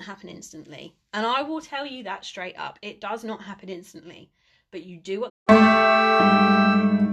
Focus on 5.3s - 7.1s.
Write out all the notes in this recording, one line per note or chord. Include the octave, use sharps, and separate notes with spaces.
A3 G4 G5 E6
G#2 G3 D#4